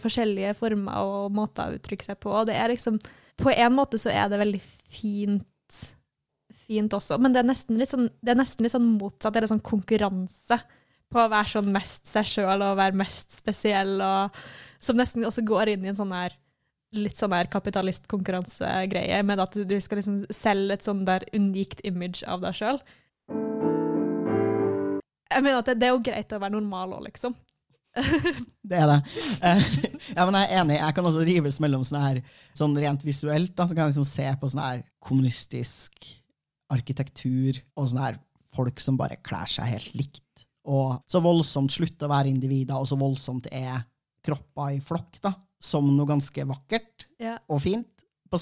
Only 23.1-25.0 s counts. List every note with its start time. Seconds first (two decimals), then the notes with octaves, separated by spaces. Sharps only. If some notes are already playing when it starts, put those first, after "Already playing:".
23.28 E2 D3 A3 C4
23.60 E3 A#3 D4 A4
23.94 E2 D3 F3 A3 C4
24.26 A2 G3 C4 E4 G4
24.59 G2 D3 G3 D4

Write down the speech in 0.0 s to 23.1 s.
forskjellige former og måter å uttrykke seg på. og det er liksom på en måte så er det veldig fint, fint også, men det er nesten litt sånn, det er nesten litt sånn motsatt. Det er en sånn konkurranse på å være sånn mest seg sjøl og være mest spesiell, og, som nesten også går inn i en sånn her litt sånn her kapitalistkonkurransegreie, med at du, skal liksom selge et sånn der unikt image av deg sjøl.